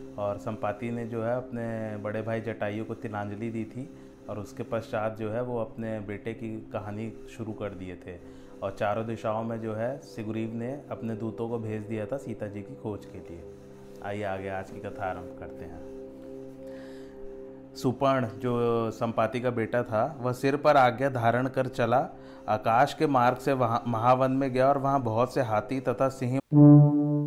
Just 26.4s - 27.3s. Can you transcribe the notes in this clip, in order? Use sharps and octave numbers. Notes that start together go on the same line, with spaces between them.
D3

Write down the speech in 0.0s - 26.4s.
और संपाति ने जो है अपने बड़े भाई जटायु को तिलांजलि दी थी, और उसके पश्चात जो है वो अपने बेटे की कहानी शुरू कर दिए थे। और चारों दिशाओं में जो है सिगुरीव ने अपने दूतों को भेज दिया था, सीता जी की खोज के लिए। आइए आगे आज की कथा आरंभ करते हैं। सुपर्ण, जो संपाति का बेटा था, वह सिर पर आज्ञा धारण कर चला। आकाश के मार्ग से वहाँ, महावन में गया और वहाँ बहुत से हाथी तथा सिंह